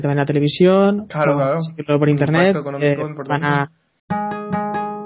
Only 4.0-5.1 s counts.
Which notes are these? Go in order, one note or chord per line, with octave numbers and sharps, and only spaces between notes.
G#3
G#4
G#3
G#4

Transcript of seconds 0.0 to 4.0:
también en la televisión, Claro, claro. por internet, eh, van a